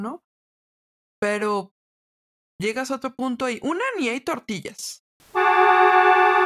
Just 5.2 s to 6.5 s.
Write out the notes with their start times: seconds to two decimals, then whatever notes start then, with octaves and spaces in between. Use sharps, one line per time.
5.36 F#4 G#4 F#5 A5 D6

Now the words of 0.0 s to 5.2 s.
¿no? Pero llegas a otro punto y una ni hay tortillas.